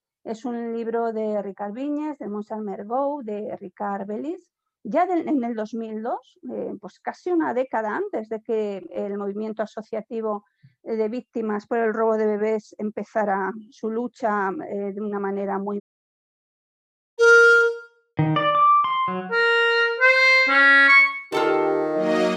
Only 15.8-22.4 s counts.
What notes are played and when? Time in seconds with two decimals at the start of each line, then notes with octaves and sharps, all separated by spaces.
17.18 A#4
18.19 D#3
18.36 D5
18.55 D6
18.84 C6
19.08 F#3
19.32 A#4
20.00 C5
20.48 C#4
20.89 C#6
21.32 D#3 F4 G4 A4 A5
21.94 F#3 A#3 D#4 D#5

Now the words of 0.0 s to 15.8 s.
Es un libro de Ricard Viñes, de Monsal Mergou, de Ricard Belis, ya en el 2002, eh, pues casi una década antes de que el movimiento asociativo de víctimas por el robo de bebés empezara su lucha eh, de una manera muy,